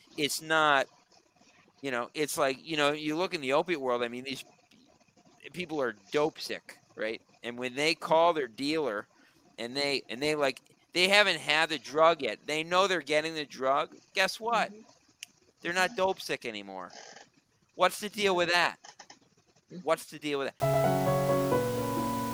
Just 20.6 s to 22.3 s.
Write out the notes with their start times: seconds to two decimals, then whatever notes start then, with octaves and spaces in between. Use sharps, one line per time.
20.62 C#3 E5
20.74 E5
20.84 F#3 C#4 F#5
21.06 C#3 C#5
21.29 F#3 C#4 C#5
21.51 A#2 B4
21.74 A#3 C#4
21.97 A#2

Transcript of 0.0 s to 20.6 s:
it's not, you know, it's like you know, you look in the opiate world. I mean, these people are dope sick, right? And when they call their dealer, and they and they like they haven't had the drug yet, they know they're getting the drug. Guess what? Mm-hmm. They're not dope sick anymore. What's the deal with that? What's the deal with that?